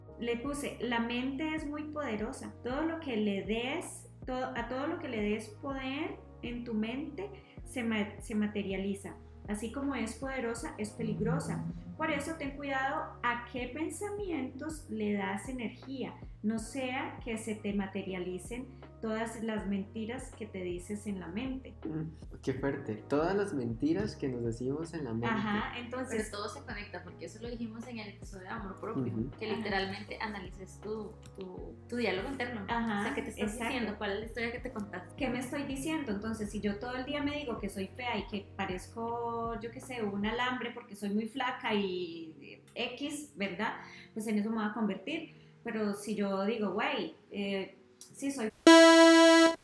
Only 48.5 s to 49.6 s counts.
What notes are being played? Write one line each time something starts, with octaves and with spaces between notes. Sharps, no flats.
E4